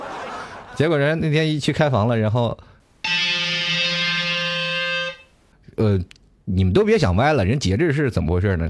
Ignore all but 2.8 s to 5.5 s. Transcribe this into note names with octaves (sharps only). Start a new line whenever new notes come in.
C5 A5